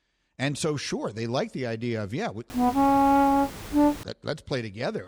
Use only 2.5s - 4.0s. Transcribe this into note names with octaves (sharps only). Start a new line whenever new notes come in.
B3
C#4
D4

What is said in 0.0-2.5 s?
And so, sure, they like the idea of, yeah,